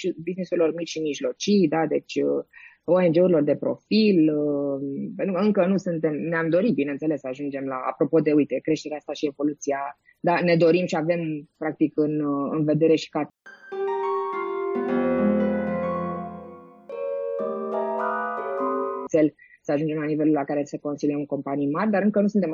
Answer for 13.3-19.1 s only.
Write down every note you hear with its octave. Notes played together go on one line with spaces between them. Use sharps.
G6
G4
A#5
C#6
F4
B3
F2
G#3
B4
F3
C#6
A#4 C#5
A3 G4 D#5 D6
B4 D#5 E5 G#5 A#5
F5 B5 D6 D#6 F6 F#6
G4 A4 C#5
C4 B5 C6 D#6